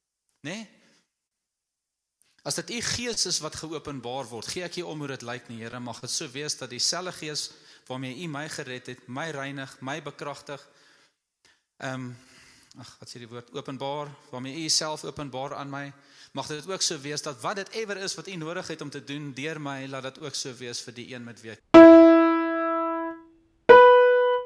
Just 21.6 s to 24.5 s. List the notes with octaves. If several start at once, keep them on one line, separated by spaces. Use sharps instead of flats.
E4
B4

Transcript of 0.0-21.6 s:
Né? Nee? As dit u gees is wat geopenbaar word, gee ek u om hoe dit lyk nie, Here, mag dit so wees dat dieselfde gees waarmee u my gered het, my reinig, my bekragtig. Ehm um, ag, wat sê die woord openbaar, waarmee u jouself openbaar aan my, mag dit ook so wees dat wat dit ewer is wat u nodig het om te doen deur my, laat dit ook so wees vir die een met wie ek